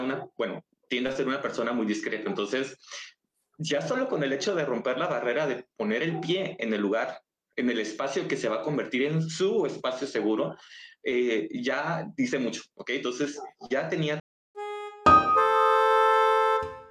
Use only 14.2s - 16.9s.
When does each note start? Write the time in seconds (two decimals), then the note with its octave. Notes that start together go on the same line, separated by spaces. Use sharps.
14.57 G#4
15.06 G5 D#6
15.36 A4 C5